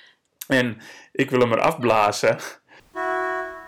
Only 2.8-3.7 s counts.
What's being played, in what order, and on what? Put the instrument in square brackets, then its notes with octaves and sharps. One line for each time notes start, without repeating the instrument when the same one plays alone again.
[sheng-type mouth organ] E4 F#4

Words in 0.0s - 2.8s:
En ik wil hem eraf blazen.